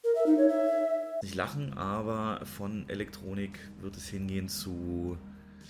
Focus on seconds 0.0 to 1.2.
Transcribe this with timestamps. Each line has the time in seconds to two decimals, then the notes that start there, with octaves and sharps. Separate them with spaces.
0.04 A#4
0.15 E5
0.26 D#4
0.38 C#5
0.49 E5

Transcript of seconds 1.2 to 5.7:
nicht lachen, aber von Elektronik wird es hingehen zu